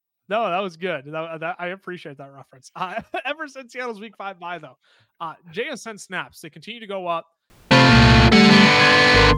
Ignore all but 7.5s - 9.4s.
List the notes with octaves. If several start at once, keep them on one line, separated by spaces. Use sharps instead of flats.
C3 A3 F4 C5 B5
C2 A#2
G3 A3 A4 F#5
D3 B3
C6 G#6
G#1 A#4 C6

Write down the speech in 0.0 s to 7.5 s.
No, that was good. That, that- I appreciate that reference. Uh, ever since Seattle's week five bye, though, uh, JSN snaps they continue to go up.